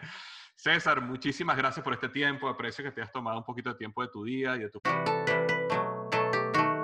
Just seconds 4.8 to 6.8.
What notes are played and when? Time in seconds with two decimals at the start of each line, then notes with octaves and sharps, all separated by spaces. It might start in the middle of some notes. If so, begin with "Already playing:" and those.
4.85 C3 E3 G3 F#4
5.06 A4
5.27 C3 E3 G3 B4
5.49 B4
5.70 B2 F#3 A3
6.12 B2 F#3 A3 A4
6.33 G4
6.54 D#3 A3 F#4